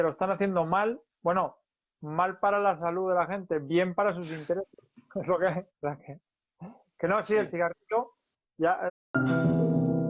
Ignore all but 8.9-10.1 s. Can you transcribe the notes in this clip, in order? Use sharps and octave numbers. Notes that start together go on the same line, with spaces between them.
C3 F6
E3
E2
A#3
C3
E3